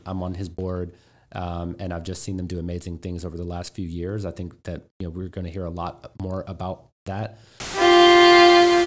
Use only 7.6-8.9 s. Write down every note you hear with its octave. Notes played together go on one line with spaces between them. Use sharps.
F4 G4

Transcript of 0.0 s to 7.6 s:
I'm on his board, um, and I've just seen them do amazing things over the last few years. I think that you know we're going to hear a lot more about that